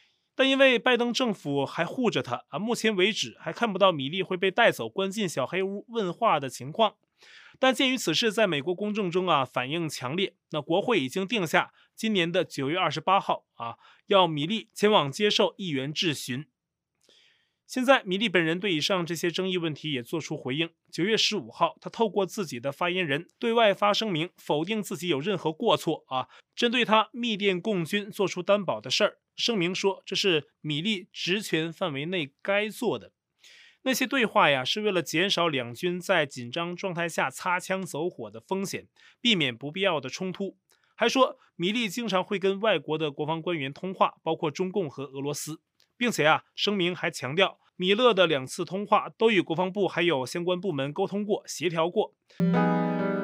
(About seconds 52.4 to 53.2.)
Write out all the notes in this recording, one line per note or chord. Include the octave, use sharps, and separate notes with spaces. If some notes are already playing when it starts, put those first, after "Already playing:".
Already playing: F3 G3
B3 D#4 G#4
G3